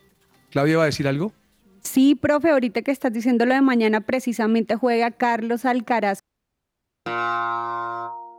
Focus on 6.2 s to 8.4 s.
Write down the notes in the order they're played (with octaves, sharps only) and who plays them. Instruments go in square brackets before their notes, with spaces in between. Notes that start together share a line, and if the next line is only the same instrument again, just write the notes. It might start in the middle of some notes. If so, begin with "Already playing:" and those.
[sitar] A#2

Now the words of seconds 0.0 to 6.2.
Claudia va a decir algo. Sí, profe, ahorita que estás diciendo lo de mañana, precisamente juega Carlos Alcaraz